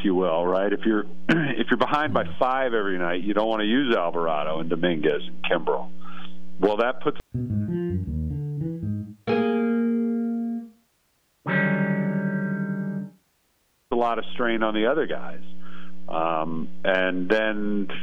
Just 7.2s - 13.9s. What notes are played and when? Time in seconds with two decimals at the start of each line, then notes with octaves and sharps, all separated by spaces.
7.34 B2
7.50 G#2
7.68 F3
7.90 F#2
8.07 D#2
8.30 D3
8.61 E3
8.83 G#2
9.27 A#3 G#4
11.46 D3 D#3 F#3 G3 C#4